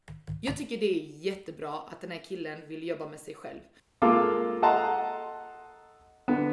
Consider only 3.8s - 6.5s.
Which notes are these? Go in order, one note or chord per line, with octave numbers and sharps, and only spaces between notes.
G#3 A#3 F4 A4 D6
A4 D#5 F#5 A5 A#5 C6
D3 B3